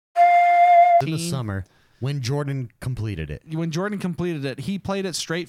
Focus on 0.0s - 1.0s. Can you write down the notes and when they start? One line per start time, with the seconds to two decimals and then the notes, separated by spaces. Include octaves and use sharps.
0.17 F5